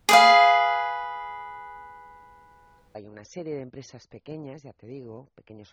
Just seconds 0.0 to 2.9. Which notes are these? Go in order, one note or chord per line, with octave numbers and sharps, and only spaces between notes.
G#4 B4 F5